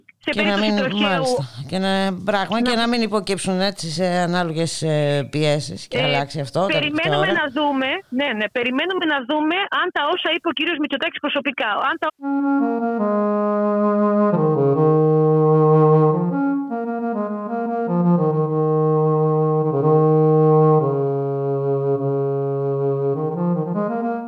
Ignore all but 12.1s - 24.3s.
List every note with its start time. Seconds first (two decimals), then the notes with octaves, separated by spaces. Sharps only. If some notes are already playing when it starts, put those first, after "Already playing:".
12.21 C#4
12.41 C#4
12.60 A#3
12.81 A#3
12.99 G#3
14.32 F3
14.36 D#3
14.56 C#3
14.76 D#3
16.12 F3
16.31 C#4
16.70 A#3
16.86 A#3
17.00 A#3
17.14 G#3
17.29 G#3
17.48 A#3
17.68 A#3
17.88 F3
18.02 F3
18.18 D#3
18.32 D#3
18.47 D#3
19.64 D#3
19.72 C#3
19.82 D#3
20.81 C#3
21.98 C#3
23.15 D#3
23.30 D#3
23.35 F3
23.55 D#3
23.65 F3
23.74 G#3
23.89 A#3
24.02 A#3